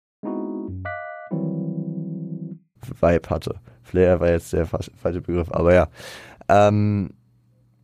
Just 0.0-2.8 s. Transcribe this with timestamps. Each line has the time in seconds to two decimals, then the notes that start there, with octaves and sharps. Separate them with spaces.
0.23 G#3 B3 C4 D#4 E4 F#4
0.68 F#2
0.85 D#5 F5 D6 F#6 B6
1.31 D#3 E3 F#3 G3 C4 E4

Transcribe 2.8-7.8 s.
äh, hatte. Flair war jetzt der falsche Begriff, aber ja. Ähm,